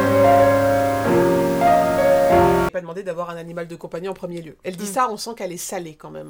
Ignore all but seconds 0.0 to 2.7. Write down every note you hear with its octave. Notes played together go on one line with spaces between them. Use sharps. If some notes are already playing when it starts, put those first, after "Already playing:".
Already playing: G#2 G3 C#4 C5
C#5
F5
C#5
C3 F3 A#3 C#4
F5
D#5
C#5
C2 C3 F3 F5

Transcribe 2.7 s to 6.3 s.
pas demandé d'avoir un animal de compagnie en premier lieu. Elle dit Mm. ça, on sent qu'elle est salée quand même.